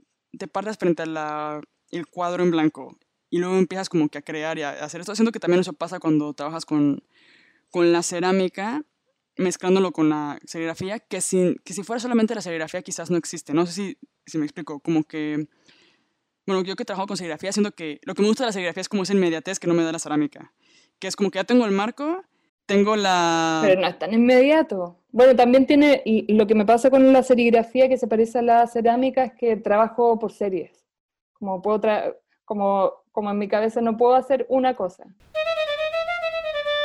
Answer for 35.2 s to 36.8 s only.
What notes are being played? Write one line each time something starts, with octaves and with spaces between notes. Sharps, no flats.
D#5
E5
D#5
D5
D#5
E5
F5
E5
E5
D#5
D5
D5